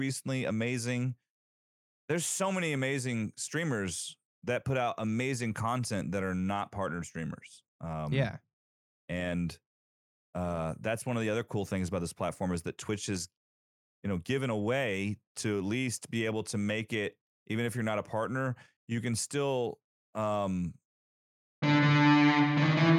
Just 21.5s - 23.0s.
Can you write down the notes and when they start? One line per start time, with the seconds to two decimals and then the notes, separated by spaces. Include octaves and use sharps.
21.63 D3
21.82 D3
22.57 D3
22.62 D#3
22.77 E3